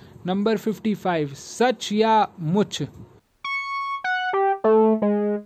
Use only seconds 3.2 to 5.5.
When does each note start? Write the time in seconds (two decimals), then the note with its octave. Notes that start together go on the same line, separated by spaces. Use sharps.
3.44 C#6
4.04 F#5
4.33 G4
4.64 A3
5.02 G#3